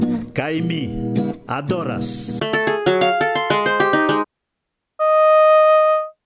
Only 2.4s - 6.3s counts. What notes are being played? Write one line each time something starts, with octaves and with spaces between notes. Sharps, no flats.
A3
A4
G#4
F#3
F5
A4
C6
G#3
C5
G4
D#4
G#3
D#5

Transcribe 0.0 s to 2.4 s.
kai mi adoras